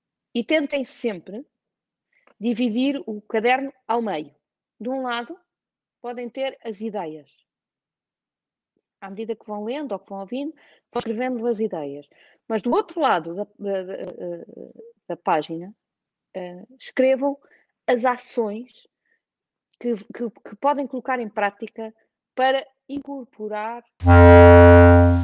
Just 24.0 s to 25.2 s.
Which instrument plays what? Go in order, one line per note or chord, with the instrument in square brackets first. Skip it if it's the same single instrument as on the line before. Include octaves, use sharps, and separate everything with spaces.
[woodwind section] F2